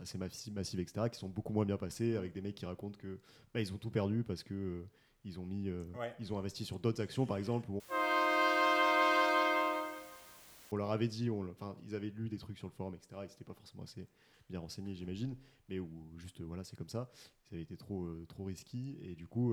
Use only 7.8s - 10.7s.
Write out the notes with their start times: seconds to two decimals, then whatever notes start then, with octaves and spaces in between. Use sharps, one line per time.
7.92 D#4 F4 C5